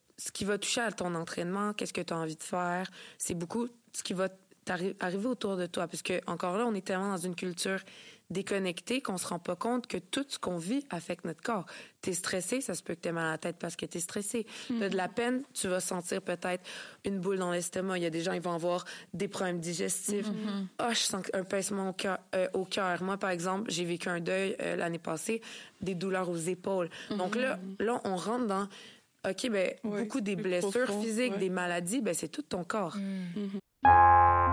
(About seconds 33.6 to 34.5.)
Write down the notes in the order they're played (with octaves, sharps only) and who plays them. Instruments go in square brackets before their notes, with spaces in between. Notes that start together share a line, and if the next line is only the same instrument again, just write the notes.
[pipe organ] F2 [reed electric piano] G#5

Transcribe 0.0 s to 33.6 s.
ce qui va toucher à ton entraînement, qu'est-ce que tu as envie de faire, c'est beaucoup ce qui va arriver autour de toi? Parce que, encore là, on est tellement dans une culture déconnectée qu'on se rend pas compte que tout ce qu'on vit affecte notre corps. T'es stressé, ça se peut que t'aies mal à la tête parce que t'es stressé. Mm T'as de la peine, tu vas sentir peut-être une boule dans l'estomac. Il y a des gens, ils vont avoir des problèmes digestifs. oh, je sens un pincement au cœur. Euh. Moi, par exemple, j'ai vécu un deuil euh, l'année passée, des douleurs aux épaules. Donc là, là, on rentre dans OK, ben beaucoup des blessures physiques, des maladies, ben c'est tout ton corps. Mm.